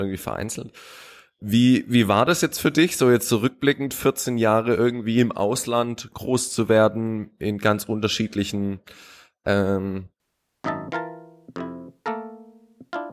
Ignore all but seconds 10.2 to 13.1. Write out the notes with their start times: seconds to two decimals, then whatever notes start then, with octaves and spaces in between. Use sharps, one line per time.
10.64 G#1 F#2 D#4 D#5 E5 A5
10.92 E3 F4 A#4 A5
11.56 F2 C3 E4
12.06 A3 A#3 A4 A#4
12.93 D4 E4 F4